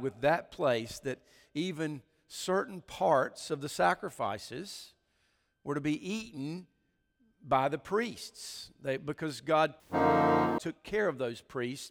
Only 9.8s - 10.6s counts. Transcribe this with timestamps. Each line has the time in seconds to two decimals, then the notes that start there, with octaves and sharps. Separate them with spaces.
9.91 F#2 D3 F3 A#3 D#4